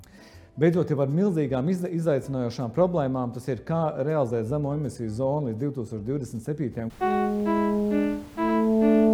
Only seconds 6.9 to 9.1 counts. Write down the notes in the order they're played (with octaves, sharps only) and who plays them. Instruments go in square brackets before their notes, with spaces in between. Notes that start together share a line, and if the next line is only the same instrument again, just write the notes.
[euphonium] G#3 [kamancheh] F#4
[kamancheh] E4
D4
[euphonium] A3 [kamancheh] E4
[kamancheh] D4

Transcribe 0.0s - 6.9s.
Beidzot, jau ar milzīgām izaicinošām problēmām, tas ir kā realizēt zemo emisiju zonu līdz 2027.